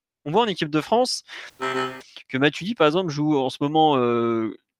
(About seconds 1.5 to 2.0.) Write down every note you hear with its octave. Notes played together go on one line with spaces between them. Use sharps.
C3
C3